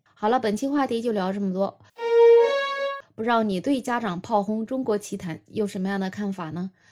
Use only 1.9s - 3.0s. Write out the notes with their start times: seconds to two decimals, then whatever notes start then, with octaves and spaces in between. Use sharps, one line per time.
1.99 A#4
2.43 C#5